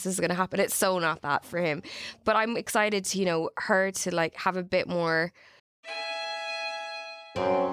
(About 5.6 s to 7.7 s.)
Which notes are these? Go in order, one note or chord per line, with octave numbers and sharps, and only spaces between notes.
E5 G#5
F#2 C4